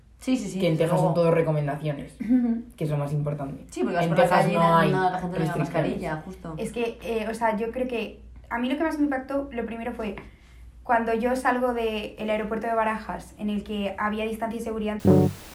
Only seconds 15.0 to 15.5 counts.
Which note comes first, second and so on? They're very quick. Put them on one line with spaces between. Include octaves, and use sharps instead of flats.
G2 F#3 D3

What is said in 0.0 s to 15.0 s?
Sí, sí, sí. que en Texas son todo recomendaciones, que es lo más importante. Sí, porque en por la Texas calle no no hay la gente no mascarilla, justo. Es que, eh, o sea, yo creo que a mí lo que más me impactó, lo primero fue cuando yo salgo del aeropuerto de Barajas, en el que había distancia y seguridad en